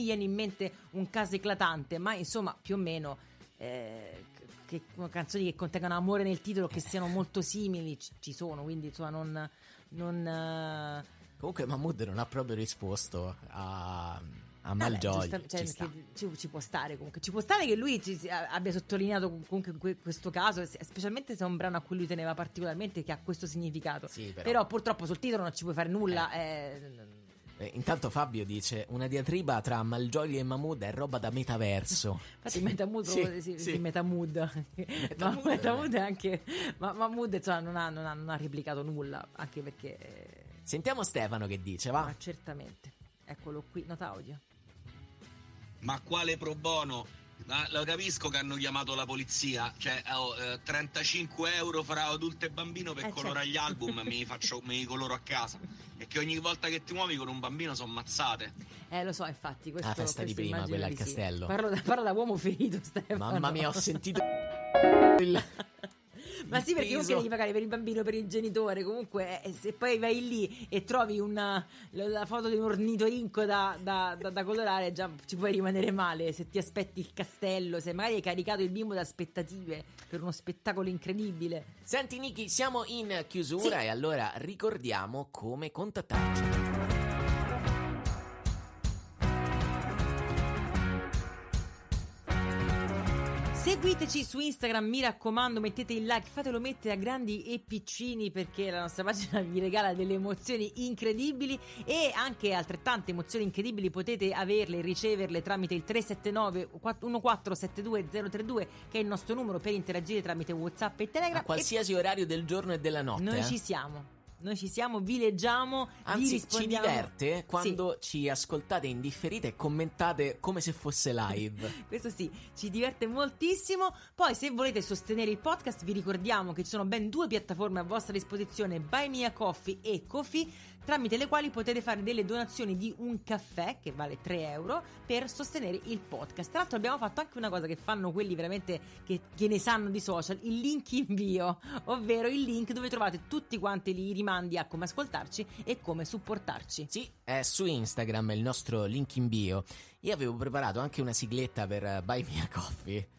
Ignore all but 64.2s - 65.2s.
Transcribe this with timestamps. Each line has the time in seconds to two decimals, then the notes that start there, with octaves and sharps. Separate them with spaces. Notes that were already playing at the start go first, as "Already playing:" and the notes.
Already playing: D#5 F#5
64.74 C#5 F5
64.83 D#4 F#4
64.92 F4 G#4
65.02 D#4 F#4